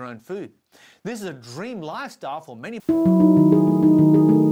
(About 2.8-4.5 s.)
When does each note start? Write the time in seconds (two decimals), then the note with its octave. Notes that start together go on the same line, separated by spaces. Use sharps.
2.89 E4
3.06 F#3
3.20 D#4
3.37 D#3
3.52 G#4
3.67 A3
3.83 D#4
3.98 D#3
4.14 G#4
4.29 A3